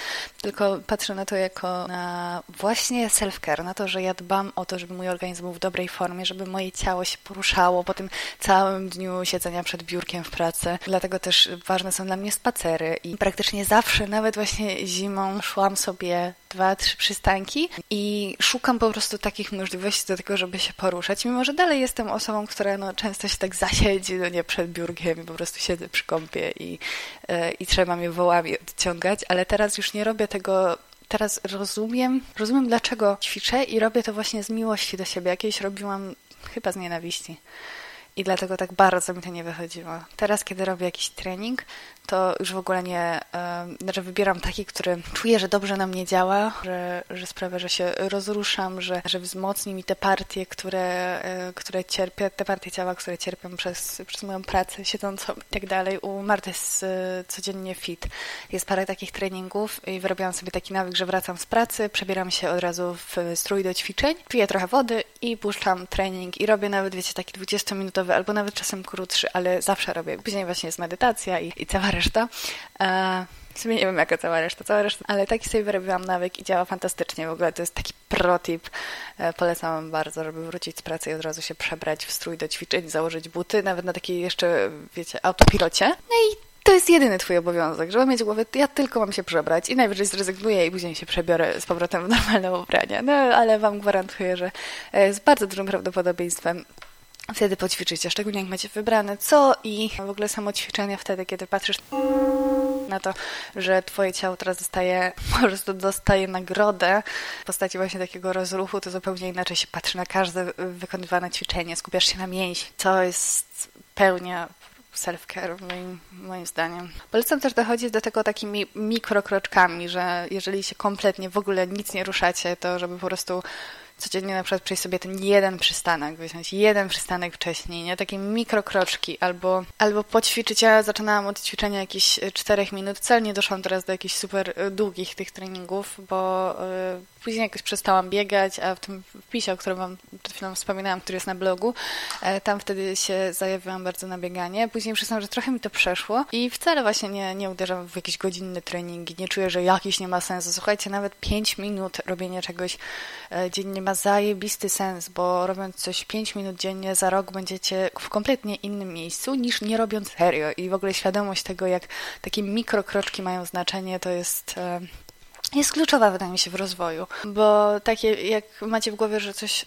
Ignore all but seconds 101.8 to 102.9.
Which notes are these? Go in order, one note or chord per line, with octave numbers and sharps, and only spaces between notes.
C#4 D4 C5 G#5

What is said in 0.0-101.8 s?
tylko patrzę na to jako na właśnie self-care, na to, że ja dbam o to, żeby mój organizm był w dobrej formie, żeby moje ciało się poruszało po tym całym dniu siedzenia przed biurkiem w pracy. Dlatego też ważne są dla mnie spacery i praktycznie zawsze, nawet właśnie zimą, szłam sobie dwa, trzy przystanki i szukam po prostu takich możliwości do tego, żeby się poruszać, mimo że dalej jestem osobą, która no, często się tak zasiedzi, no nie, przed biurkiem i po prostu siedzę przy kąpie i, e, i trzeba mnie wołami odciągać, ale teraz już nie robię tego teraz rozumiem, rozumiem dlaczego ćwiczę i robię to właśnie z miłości do siebie. Jakieś robiłam chyba z nienawiści. I dlatego tak bardzo mi to nie wychodziło. Teraz, kiedy robię jakiś trening, to już w ogóle nie, znaczy wybieram taki, który czuję, że dobrze na mnie działa, że, że sprawia, że się rozruszam, że, że wzmocni mi te partie, które, e, które cierpię, te partie ciała, które cierpią przez, przez moją pracę siedzącą i tak dalej. U Marty jest e, codziennie fit. Jest parę takich treningów i wyrobiłam sobie taki nawyk, że wracam z pracy, przebieram się od razu w strój do ćwiczeń, piję trochę wody i puszczam trening i robię nawet, wiecie, taki 20-minutowy albo nawet czasem krótszy, ale zawsze robię. Później właśnie jest medytacja i, i cała reszta. E, w sumie nie wiem, jaka cała reszta, cała reszta, ale taki sobie wyrobiłam nawyk i działa fantastycznie. W ogóle to jest taki protip. E, polecam bardzo, żeby wrócić z pracy i od razu się przebrać w strój do ćwiczeń, założyć buty, nawet na takiej jeszcze, wiecie, autopilocie. No i to jest jedyny twój obowiązek, żeby mieć głowę, ja tylko mam się przebrać i najwyżej zrezygnuję i później się przebiorę z powrotem w normalne ubrania. No ale wam gwarantuję, że e, z bardzo dużym prawdopodobieństwem wtedy poćwiczycie, szczególnie jak macie wybrane co i w ogóle samo ćwiczenie wtedy, kiedy patrzysz